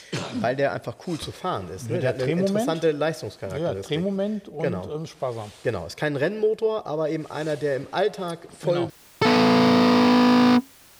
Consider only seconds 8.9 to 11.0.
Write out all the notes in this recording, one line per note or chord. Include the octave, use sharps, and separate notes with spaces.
B3 A4